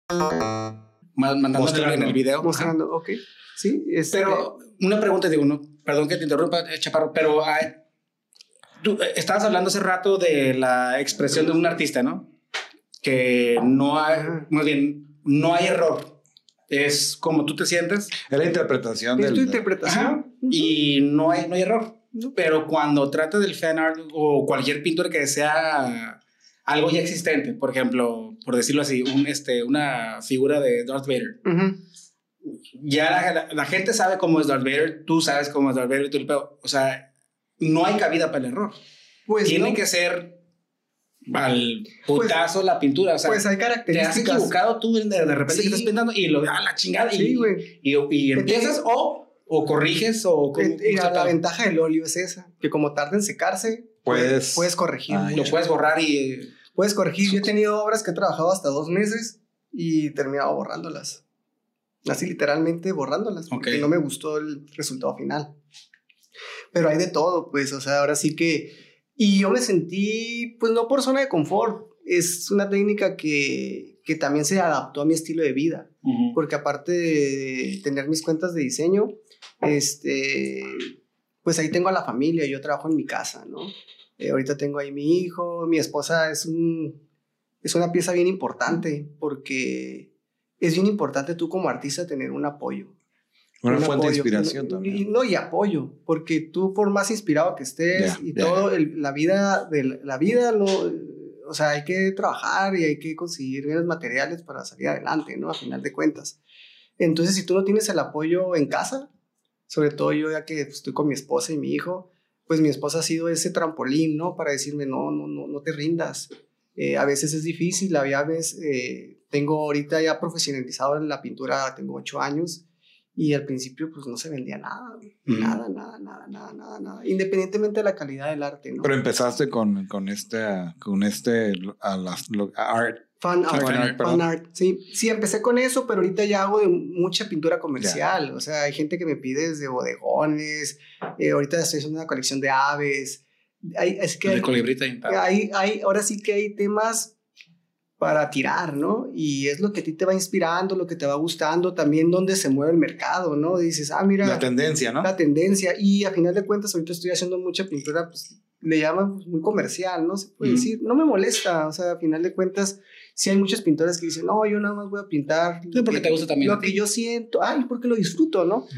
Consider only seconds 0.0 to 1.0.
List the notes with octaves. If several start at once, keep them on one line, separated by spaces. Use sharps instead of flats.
F3
D#3
E2
A2